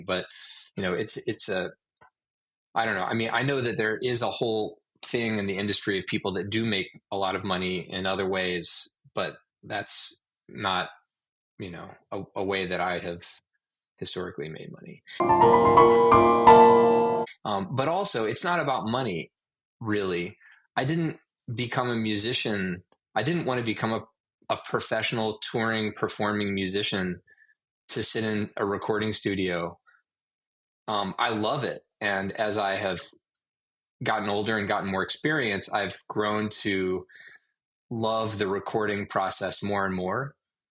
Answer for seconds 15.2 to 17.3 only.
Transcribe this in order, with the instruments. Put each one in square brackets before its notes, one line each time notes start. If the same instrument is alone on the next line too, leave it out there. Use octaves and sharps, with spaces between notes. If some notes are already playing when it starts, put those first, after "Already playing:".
Already playing: [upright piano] C6 D6
A5
[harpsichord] A#2 [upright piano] A#5
[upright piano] B5
C6
[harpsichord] A#2 [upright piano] B5 C#6
[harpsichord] A#2 [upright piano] C6 D6
[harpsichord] A#3 [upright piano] A5 B5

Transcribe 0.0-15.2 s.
But, you know, it's, it's a, I don't know. I mean, I know that there is a whole thing in the industry of people that do make a lot of money in other ways, but that's not you know a, a way that I have historically made money.